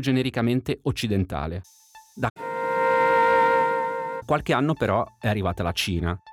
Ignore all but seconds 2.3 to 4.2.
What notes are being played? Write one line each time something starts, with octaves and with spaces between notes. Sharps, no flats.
A#4 C5